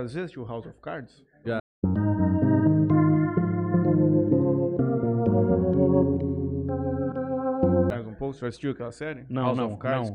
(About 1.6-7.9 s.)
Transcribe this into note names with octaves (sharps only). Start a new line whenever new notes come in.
F#2
G#2 D#4
F#2
G#2 C3
D#3
D#3 F4
G#2 F3
F3
D#3 F3
C#3 F3
C3 A#3
A#2
G#2 F#3
F2
C#3
C#3
C4
C4
F#2 F3